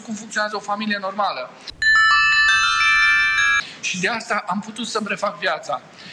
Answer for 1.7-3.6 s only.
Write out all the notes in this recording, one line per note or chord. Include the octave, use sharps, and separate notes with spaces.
A6
E6
D6
A6
G6
F6
D7
D7
D7
G#6